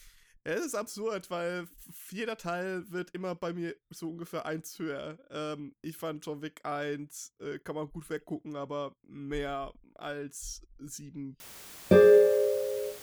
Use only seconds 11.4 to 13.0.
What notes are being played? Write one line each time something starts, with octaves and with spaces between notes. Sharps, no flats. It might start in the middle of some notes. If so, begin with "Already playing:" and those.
G#4 C5 D5